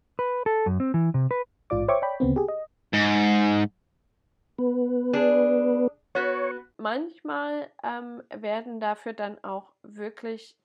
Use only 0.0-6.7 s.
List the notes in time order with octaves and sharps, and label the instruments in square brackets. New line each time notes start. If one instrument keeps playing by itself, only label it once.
[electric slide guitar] B4
A4
F#2
C4
E3
C3
B4
[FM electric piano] A1 G#2 F4 D5 D6
C5 C#5 E5 G5 C#6 D6
C#5 D5 G5 B5
D2 C#3 B3 C4
G4 G#4
D#5
[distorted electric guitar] G#2
[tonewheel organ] B3
[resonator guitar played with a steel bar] D4 G#4
[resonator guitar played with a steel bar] B3 F#4 [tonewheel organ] C#5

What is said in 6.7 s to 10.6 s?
manchmal ähm, werden dafür dann auch wirklich